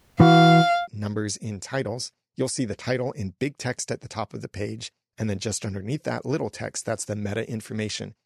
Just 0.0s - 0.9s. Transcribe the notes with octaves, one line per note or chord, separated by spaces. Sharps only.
E3 F#4 F5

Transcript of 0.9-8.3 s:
numbers in titles. You'll see the title in big text at the top of the page. And then just underneath that little text, that's the meta information.